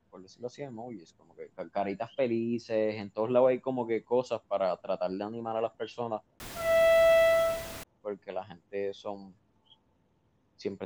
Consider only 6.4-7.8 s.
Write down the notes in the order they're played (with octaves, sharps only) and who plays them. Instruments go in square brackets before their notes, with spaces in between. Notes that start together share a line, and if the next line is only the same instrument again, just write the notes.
[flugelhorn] E5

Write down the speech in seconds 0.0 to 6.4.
por decirlo así, emojis, como que ca- caritas felices, en todos lados hay como que cosas para tratar de animar a las personas,